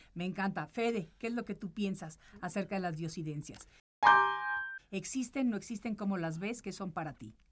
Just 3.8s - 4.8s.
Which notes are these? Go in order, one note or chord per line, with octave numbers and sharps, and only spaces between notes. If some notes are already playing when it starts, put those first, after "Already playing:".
G#5 A#5 C6 D6 G6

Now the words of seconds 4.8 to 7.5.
¿Existen, no existen? ¿Cómo las ves? ¿Qué son para ti?